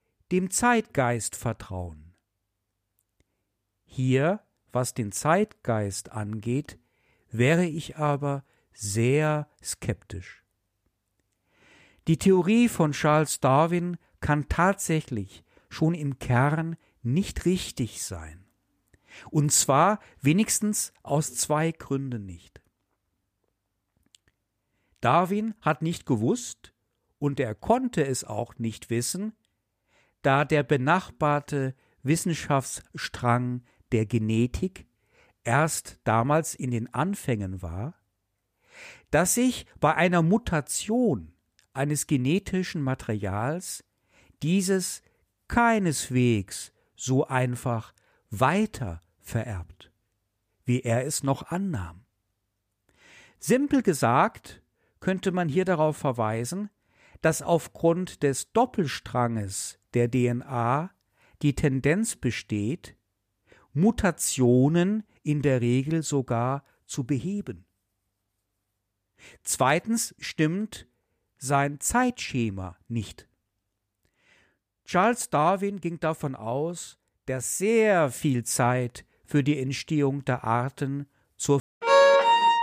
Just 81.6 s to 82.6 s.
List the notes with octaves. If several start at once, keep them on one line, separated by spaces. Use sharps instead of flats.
A#4 C#5
A#5